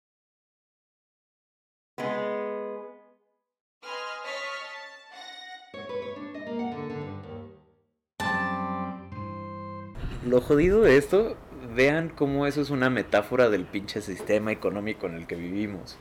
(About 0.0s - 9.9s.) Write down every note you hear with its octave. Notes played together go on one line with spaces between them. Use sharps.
G#3 B3
B4 D#5 G#5 C6 F6
C#5 D#5 A5 C#6 F6 B6
A5
F#5 A#6
C#5
B4
C#5
D4
D#5
A#3
F#5
D3
D3
G2
D#2
F#2 F3 G3 C4 D5 A5
G2 E3 C5